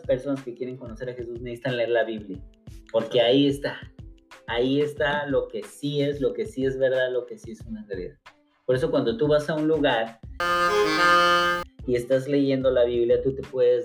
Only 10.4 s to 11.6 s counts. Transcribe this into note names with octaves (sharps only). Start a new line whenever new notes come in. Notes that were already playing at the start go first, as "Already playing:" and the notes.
Already playing: F3
G#3
D#3
F3